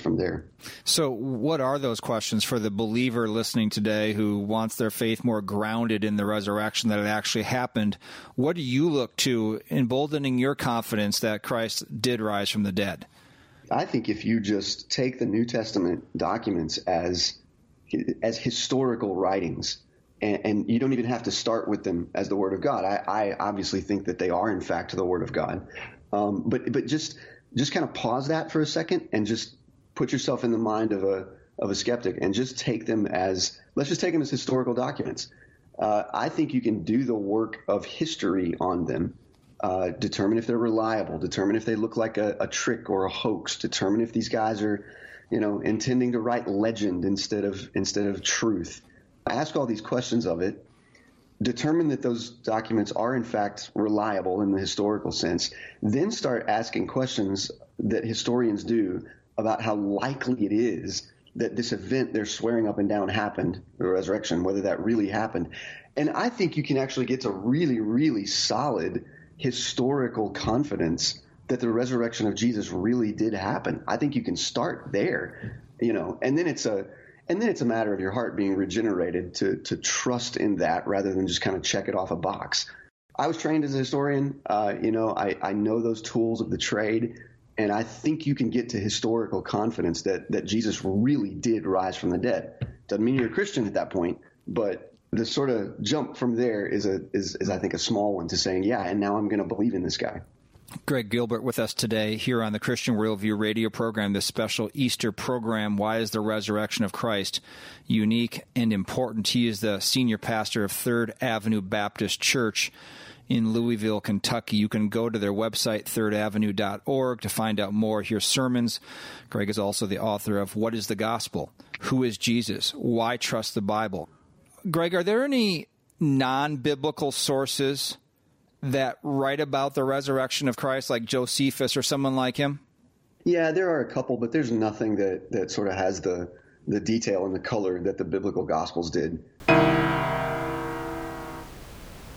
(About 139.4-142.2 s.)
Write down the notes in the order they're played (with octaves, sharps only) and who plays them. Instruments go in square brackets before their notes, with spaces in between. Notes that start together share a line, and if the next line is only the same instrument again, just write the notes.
[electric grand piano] C2 D#3 E4 D#7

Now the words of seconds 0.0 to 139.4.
from there. So what are those questions for the believer listening today who wants their faith more grounded in the resurrection that it actually happened? What do you look to emboldening your confidence that christ did rise from the dead? I think if you just take the new testament documents as as historical writings and, and, you don't even have to start with them as the Word of God. I, I obviously think that they are, in fact, the Word of God. Um, but but just just kind of pause that for a second and just put yourself in the mind of a of a skeptic and just take them as let's just take them as historical documents. Uh, I think you can do the work of history on them. Uh, determine if they're reliable. Determine if they look like a, a trick or a hoax. Determine if these guys are, you know, intending to write legend instead of instead of truth ask all these questions of it, determine that those documents are in fact reliable in the historical sense, then start asking questions that historians do about how likely it is that this event they're swearing up and down happened, the resurrection, whether that really happened. And I think you can actually get to really, really solid historical confidence that the resurrection of Jesus really did happen. I think you can start there, you know, and then it's a and then it's a matter of your heart being regenerated to to trust in that rather than just kind of check it off a box. I was trained as a historian. Uh, you know, I, I know those tools of the trade, and I think you can get to historical confidence that that Jesus really did rise from the dead. Doesn't mean you're a Christian at that point, but the sort of jump from there is a is, is I think a small one to saying, yeah, and now I'm going to believe in this guy. Greg Gilbert with us today here on the Christian Worldview radio program, this special Easter program. Why is the resurrection of Christ unique and important? He is the senior pastor of Third Avenue Baptist Church in Louisville, Kentucky. You can go to their website, thirdavenue.org, to find out more, hear sermons. Greg is also the author of What is the Gospel? Who is Jesus? Why trust the Bible? Greg, are there any non biblical sources that write about the resurrection of Christ, like Josephus or someone like him? Yeah, there are a couple, but there's nothing that, that sort of has the the detail and the color that the biblical gospels did.